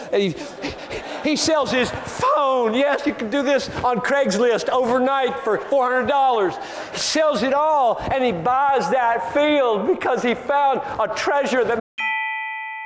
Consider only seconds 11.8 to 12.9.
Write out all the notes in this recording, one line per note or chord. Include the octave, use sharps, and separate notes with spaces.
A5 E6 B6 D7 D#7 G7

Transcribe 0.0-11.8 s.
He, he sells his phone. Yes, you can do this on Craigslist overnight for $400. He sells it all and he buys that field because he found a treasure that